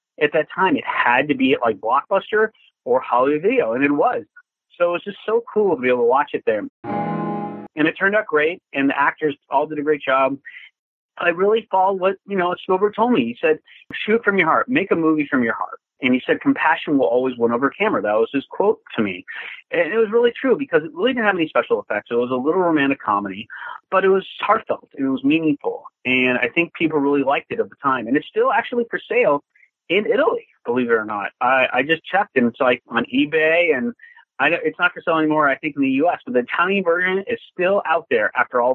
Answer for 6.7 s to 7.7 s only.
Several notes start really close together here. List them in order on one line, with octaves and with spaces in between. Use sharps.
A#2 D4 G#3 E3